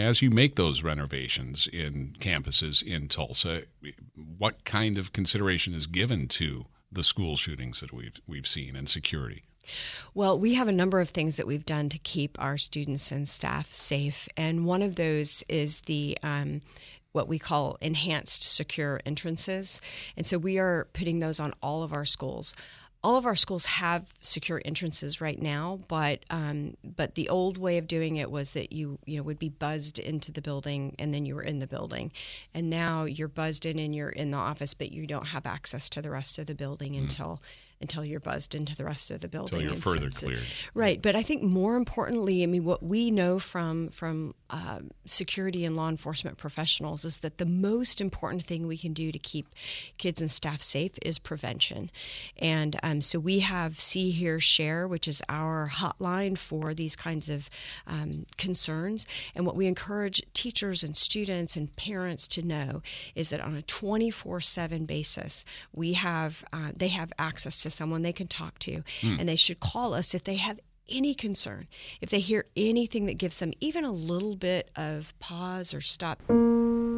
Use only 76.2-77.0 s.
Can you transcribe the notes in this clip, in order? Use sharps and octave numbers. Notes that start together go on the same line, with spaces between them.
A#3